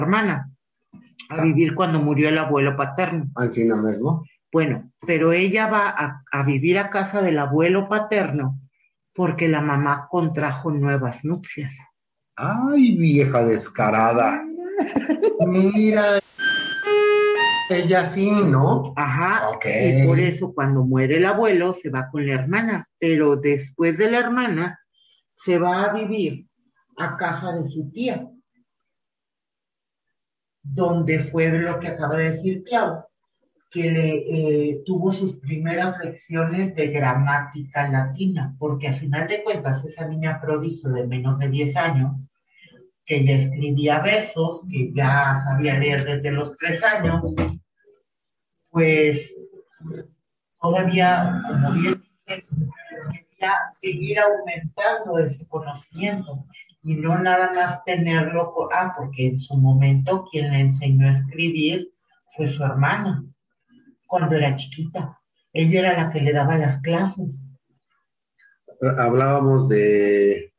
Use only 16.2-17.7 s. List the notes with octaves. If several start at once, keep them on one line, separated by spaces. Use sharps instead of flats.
G6
G#4
A#5